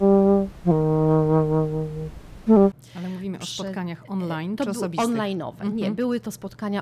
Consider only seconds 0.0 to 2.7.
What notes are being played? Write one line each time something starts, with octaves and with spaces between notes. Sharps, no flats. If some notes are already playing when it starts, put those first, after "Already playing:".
Already playing: G3
F3
D#3
A3
G3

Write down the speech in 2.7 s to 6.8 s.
Ale mówimy o spotkaniach online to czy osobistych? Online'owe. Mhm. Nie, były to spotkania